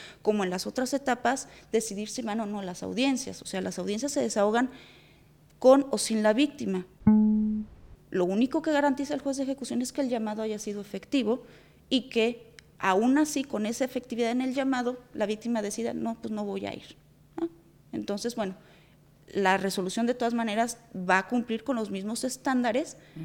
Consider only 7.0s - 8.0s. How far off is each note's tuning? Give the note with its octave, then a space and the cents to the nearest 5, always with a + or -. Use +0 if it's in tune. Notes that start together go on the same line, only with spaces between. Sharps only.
A3 -45